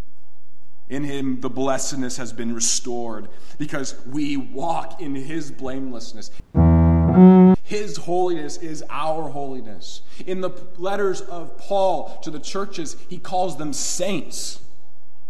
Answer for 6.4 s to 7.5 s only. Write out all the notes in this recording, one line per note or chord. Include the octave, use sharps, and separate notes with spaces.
E2
F#3